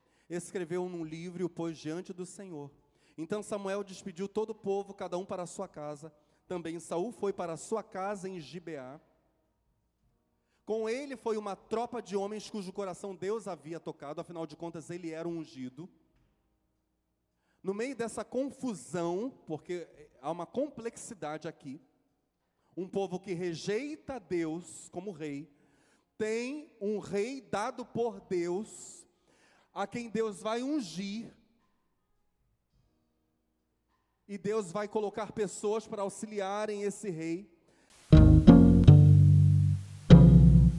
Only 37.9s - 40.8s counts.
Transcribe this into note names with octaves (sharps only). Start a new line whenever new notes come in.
G#1 D#2 D#3
F1 F3 A#3 C#4
G2 D3
B1 C#3 E3 F3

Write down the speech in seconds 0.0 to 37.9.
escreveu num livro e o pôs diante do Senhor. Então Samuel despediu todo o povo, cada um para a sua casa. Também Saul foi para a sua casa em Gibeá. Com ele foi uma tropa de homens cujo coração Deus havia tocado, afinal de contas ele era ungido. No meio dessa confusão, porque há uma complexidade aqui, um povo que rejeita Deus como rei, tem um rei dado por Deus, a quem Deus vai ungir, e Deus vai colocar pessoas para auxiliarem esse rei,